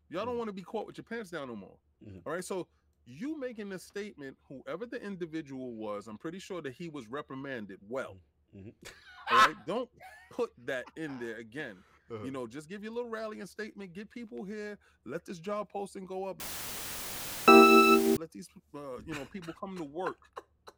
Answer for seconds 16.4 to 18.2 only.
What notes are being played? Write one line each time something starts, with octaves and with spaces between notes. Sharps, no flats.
A#3 E4 G4 E6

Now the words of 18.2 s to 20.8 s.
Let these, uh, you know, people come to work.